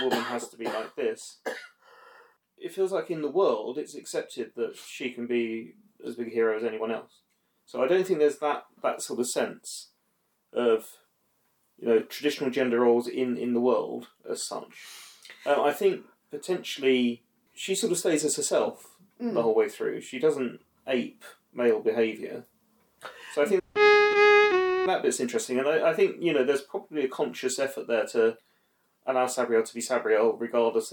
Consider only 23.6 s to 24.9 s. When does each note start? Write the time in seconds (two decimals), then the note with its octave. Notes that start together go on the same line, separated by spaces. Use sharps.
23.77 G#4
24.15 G#4
24.55 F#4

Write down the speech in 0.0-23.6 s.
woman has to be like this. It feels like in the world it's accepted that she can be as big a hero as anyone else. So I don't think there's that that sort of sense of you know traditional gender roles in in the world as such. Uh, I think potentially she sort of stays as herself Mm. the whole way through. She doesn't ape male behaviour. So I think